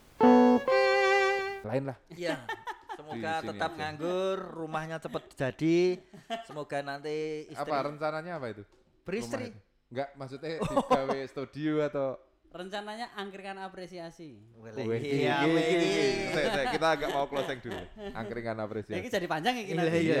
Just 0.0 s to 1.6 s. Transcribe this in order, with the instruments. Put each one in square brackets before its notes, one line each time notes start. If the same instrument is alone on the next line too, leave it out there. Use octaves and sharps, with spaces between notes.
[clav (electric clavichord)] B3 A4 [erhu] C#5
[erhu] G4 [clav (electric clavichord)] C5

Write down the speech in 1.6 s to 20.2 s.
lain lah. Iya. Semoga Di sini tetap aja. nganggur, rumahnya cepet jadi. Semoga nanti istri Apa rencananya apa itu? Beristri. Enggak, maksudnya digawe studio atau Rencananya angkringan apresiasi. Iya, iki. Saya- saya- kita agak mau closing dulu. Angkringan apresiasi. ini jadi panjang ya kita. Iya,